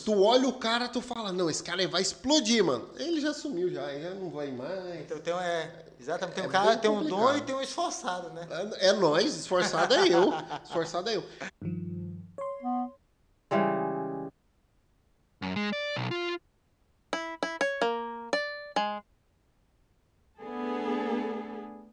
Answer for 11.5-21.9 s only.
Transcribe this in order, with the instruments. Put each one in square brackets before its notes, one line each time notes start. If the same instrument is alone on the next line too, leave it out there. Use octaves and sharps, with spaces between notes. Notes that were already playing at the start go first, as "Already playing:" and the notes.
[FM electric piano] G2 D#3 F3
C#5 C6
[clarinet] B3
[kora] C#3 E3 G3 G#3
[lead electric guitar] F#2
G#3
D5
B1
F4
[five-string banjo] E4
E4
C#5
A#3
D5
G#3
[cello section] A3 B3 D4 G#4 A4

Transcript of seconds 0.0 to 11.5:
Tu olha o cara, tu fala, não, esse cara vai explodir, mano. Ele já sumiu já, ele já não vai mais. Então tem um, é, exatamente, tem é um cara tem um dom e tem um esforçado, né? É, é nós, esforçado é eu. esforçado é eu.